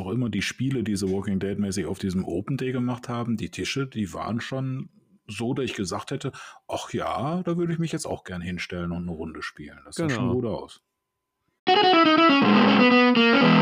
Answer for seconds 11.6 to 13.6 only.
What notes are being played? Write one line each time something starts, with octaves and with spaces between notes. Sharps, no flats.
F#4
G#4
F#4
E4
D#4
E4
C#4
A#2 G#3 A#3
B3
C#4
B3
B3
A#3
C#4
E3 G#3 B3